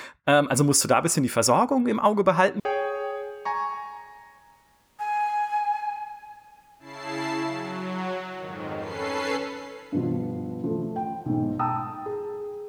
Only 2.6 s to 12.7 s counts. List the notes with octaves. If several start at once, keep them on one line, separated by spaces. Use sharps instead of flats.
G#4 C#5 G5
G#5 A#5 C#6
G#5
C#3 E4 A5 C7
F#3
F2 G#2 D#3
C#4 A4 B4 C7
G2 B2 F3
F3 A3
G5
B1 G#2
G5 A5 A#5 D#6 E6
G#4